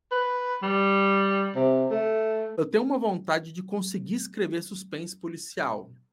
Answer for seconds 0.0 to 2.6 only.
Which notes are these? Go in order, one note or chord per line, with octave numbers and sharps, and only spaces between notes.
B4
G3
C3
A3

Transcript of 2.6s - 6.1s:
eu tenho uma vontade de conseguir escrever suspense policial.